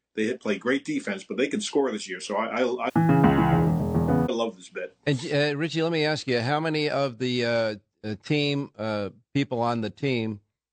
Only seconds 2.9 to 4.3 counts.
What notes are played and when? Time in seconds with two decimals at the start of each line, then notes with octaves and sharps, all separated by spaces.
2.96 E3
3.09 C#3
3.24 C#2
3.38 E3
3.52 E1
3.66 E1
3.80 E1
3.95 E2
4.08 C#3 B3